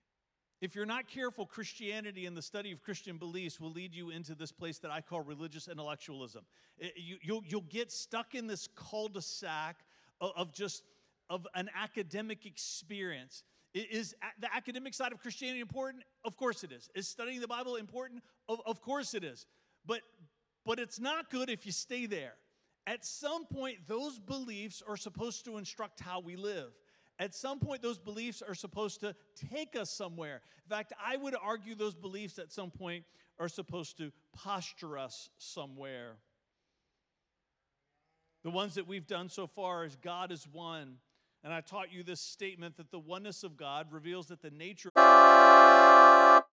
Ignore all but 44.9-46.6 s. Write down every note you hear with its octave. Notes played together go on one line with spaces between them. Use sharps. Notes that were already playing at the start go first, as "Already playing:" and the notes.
C#4 F4 G4 C5 D5 E5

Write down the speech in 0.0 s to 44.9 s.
If you're not careful, Christianity and the study of Christian beliefs will lead you into this place that I call religious intellectualism. Eh, you, will get stuck in this cul de sac of just of an academic experience. Is the academic side of Christianity important? Of course it is. Is studying the Bible important? Of, of course it is. But, but it's not good if you stay there. At some point, those beliefs are supposed to instruct how we live. At some point, those beliefs are supposed to take us somewhere. In fact, I would argue those beliefs at some point are supposed to posture us somewhere. The ones that we've done so far is God is one. And I taught you this statement that the oneness of God reveals that the nature